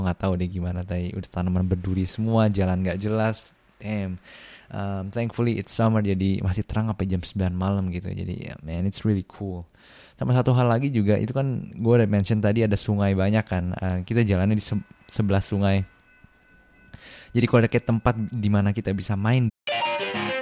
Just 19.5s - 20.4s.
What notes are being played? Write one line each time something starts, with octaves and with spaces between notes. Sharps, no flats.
D5 F5
D5 A#5
G3 B4
G#2 F3
C4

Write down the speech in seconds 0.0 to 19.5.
nggak tahu deh gimana tadi udah tanaman berduri semua jalan nggak jelas damn. Um, thankfully it's summer jadi masih terang sampai jam 9 malam gitu. Jadi yeah, man it's really cool. Sama satu hal lagi juga itu kan gue udah mention tadi ada sungai banyak kan. Uh, kita jalannya di se sebelah sungai. Jadi kalau ada kayak tempat di mana kita bisa main